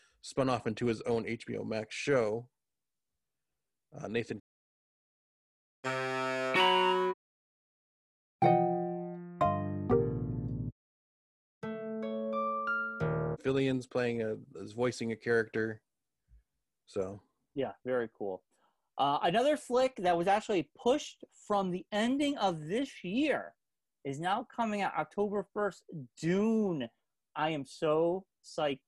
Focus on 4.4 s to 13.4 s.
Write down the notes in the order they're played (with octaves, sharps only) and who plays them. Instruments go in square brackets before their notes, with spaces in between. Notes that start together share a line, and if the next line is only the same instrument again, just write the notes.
[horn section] C3
[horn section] F#3 [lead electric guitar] F#4 B5 [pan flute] A#5
[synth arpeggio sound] C3 E3 [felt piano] F3 [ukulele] D#5 F#5 G5
[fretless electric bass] G2 D3 [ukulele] D#5 [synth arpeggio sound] F5 C6
[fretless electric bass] A1 B2 D3 [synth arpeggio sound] B3 G4 A#4
[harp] A3
C#5
D6
F6
D#1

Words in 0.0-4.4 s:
spun off into his own HBO Max show. Uh, Nathan